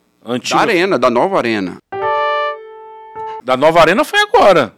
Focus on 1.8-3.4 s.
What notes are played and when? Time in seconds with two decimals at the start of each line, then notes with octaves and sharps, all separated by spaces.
1.92 G4
2.02 A4 D5
3.16 A4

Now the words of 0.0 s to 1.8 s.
antiga da arena, da nova arena.